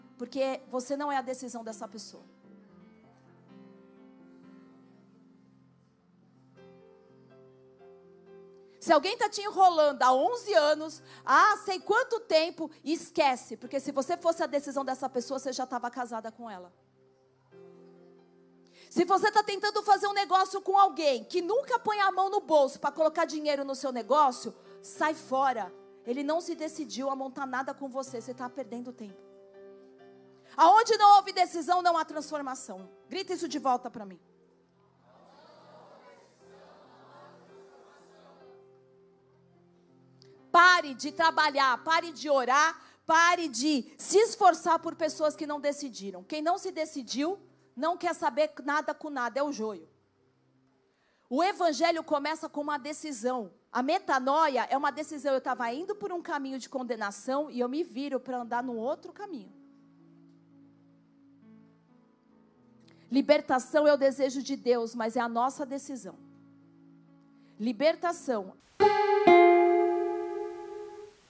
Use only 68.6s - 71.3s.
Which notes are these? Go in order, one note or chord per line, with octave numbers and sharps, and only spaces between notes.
G4 G#4
F4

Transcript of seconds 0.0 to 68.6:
Porque você não é a decisão dessa pessoa. Se alguém está te enrolando há 11 anos, há sei quanto tempo, esquece, porque se você fosse a decisão dessa pessoa, você já estava casada com ela. Se você está tentando fazer um negócio com alguém que nunca põe a mão no bolso para colocar dinheiro no seu negócio, sai fora. Ele não se decidiu a montar nada com você, você está perdendo tempo. Aonde não houve decisão, não há transformação. Grita isso de volta para mim. Pare de trabalhar, pare de orar, pare de se esforçar por pessoas que não decidiram. Quem não se decidiu, não quer saber nada com nada, é o joio. O evangelho começa com uma decisão. A metanoia é uma decisão. Eu estava indo por um caminho de condenação e eu me viro para andar num outro caminho. Libertação é o desejo de Deus, mas é a nossa decisão. Libertação